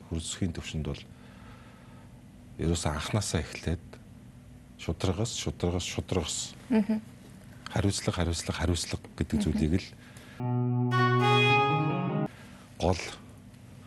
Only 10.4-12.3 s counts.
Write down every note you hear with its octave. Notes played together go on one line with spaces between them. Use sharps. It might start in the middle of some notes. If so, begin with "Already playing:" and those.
Already playing: B2
F#4
G#4
C#3
D#3
C#3 F#3
D#3 G#3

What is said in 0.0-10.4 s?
хөрсөхийн төвшөнд бол ерөөсөө анханасаа эхлээд шударгаас шударгаас шударгаас хариуцлага хариуцлага хариуцлага гэдэг зүйлийг л